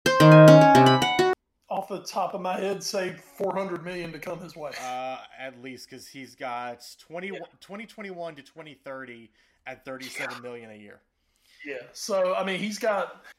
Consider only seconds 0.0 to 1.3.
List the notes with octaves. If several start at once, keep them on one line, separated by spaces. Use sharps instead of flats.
C5
D#3
G#5
C#4
C#5
C3
B5
F#5
F#4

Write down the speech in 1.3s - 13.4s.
off the top of my head, say 400 million to come his way. Uh, at least because he's got 20, 2021 to 2030 at 37 million a year. Yeah. So I mean, he's got.